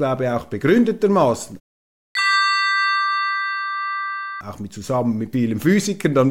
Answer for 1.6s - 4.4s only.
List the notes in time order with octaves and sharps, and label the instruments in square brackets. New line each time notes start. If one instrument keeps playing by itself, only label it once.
[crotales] D6 G6 B6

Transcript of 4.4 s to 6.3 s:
auch mit zusammen mit vielen Physikern dann